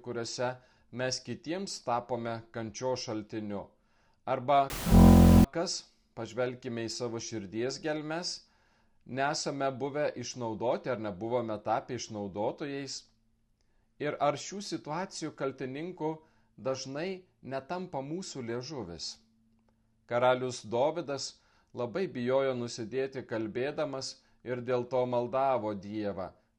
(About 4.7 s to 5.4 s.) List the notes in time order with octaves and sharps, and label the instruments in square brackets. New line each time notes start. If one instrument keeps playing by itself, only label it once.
[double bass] F1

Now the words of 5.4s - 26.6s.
kas, pažvelkime į savo širdies gelmes, nesame buvę išnaudoti ar nebuvome tapę išnaudotojais, ir ar šių situacijų kaltininku dažnai netampa mūsų liežuvis. Karalius Dovydas labai bijojo nusidėti kalbėdamas ir dėl to maldavo Dievą